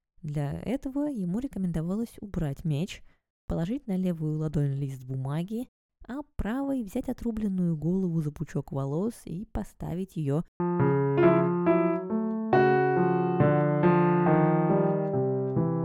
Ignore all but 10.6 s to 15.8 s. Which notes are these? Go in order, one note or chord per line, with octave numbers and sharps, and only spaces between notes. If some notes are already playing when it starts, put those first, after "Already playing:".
Already playing: F3
C#3
F4
F3 E4
F#3 E4
A3
C#3 F#4
F3
D3
F3
D#3
G3
C3
E3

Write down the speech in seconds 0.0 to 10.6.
Для этого ему рекомендовалось убрать меч, положить на левую ладонь лист бумаги, а правой взять отрубленную голову за пучок волос и поставить ее